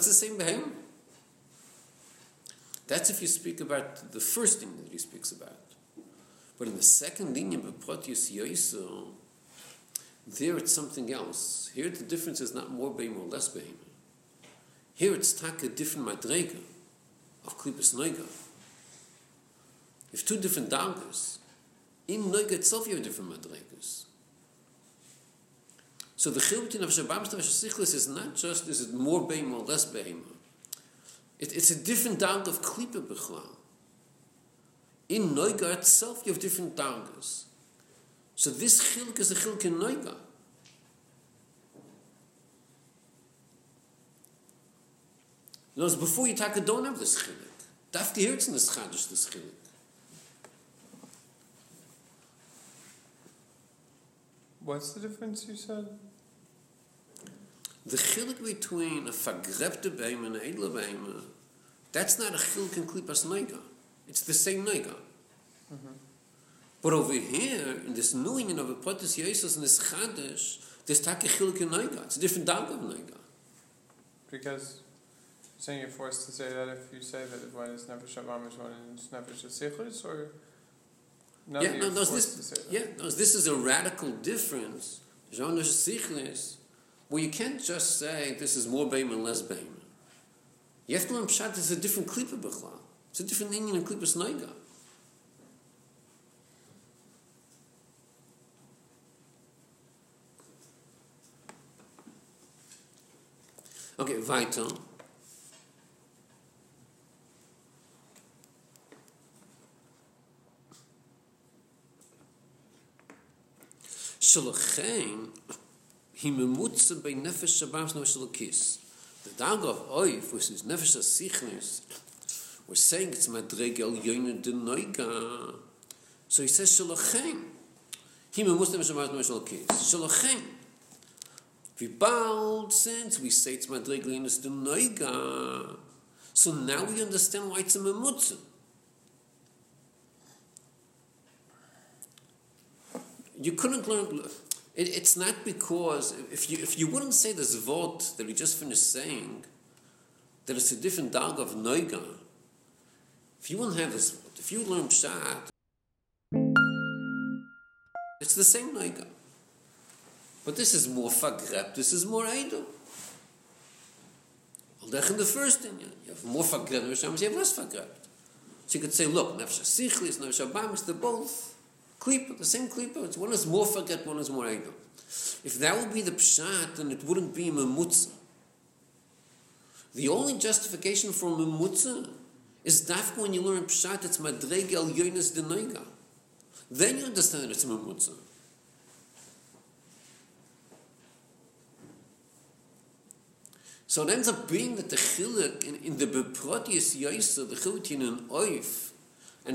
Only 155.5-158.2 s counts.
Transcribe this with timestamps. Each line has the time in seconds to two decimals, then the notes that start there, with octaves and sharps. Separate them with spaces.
156.32 D#3 A3 C4
156.56 F6
157.95 F5